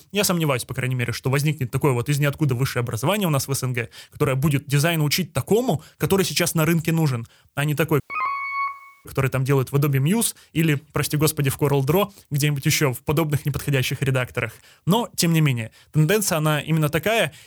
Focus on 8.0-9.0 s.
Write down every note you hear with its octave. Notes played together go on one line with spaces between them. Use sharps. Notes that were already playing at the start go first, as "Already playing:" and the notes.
C#6
D#6
C6
C#6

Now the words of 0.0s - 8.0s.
Я сомневаюсь, по крайней мере, что возникнет такое вот из ниоткуда высшее образование у нас в СНГ, которое будет дизайн учить такому, который сейчас на рынке нужен, а не такой,